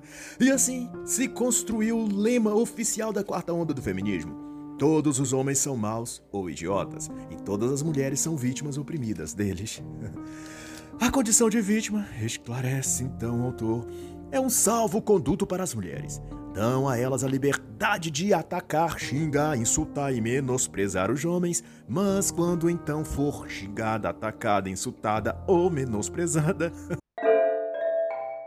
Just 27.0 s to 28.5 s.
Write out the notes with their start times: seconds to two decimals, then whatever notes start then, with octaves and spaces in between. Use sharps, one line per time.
27.18 F5
27.23 D4 A4 C5 E5
27.74 D5
27.81 E5
28.11 G5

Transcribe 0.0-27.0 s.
e assim se construiu o lema oficial da quarta onda do feminismo. Todos os homens são maus ou idiotas, e todas as mulheres são vítimas oprimidas deles. A condição de vítima, esclarece então o autor, é um salvo-conduto para as mulheres. Dão a elas a liberdade de atacar, xingar, insultar e menosprezar os homens, mas quando então for xingada, atacada, insultada ou menosprezada,